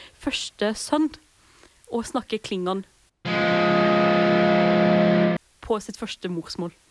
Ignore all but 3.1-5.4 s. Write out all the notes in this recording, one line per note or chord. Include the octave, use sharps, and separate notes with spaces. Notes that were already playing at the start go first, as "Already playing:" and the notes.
F3 G#3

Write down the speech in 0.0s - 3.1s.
første sønn å snakke Klingon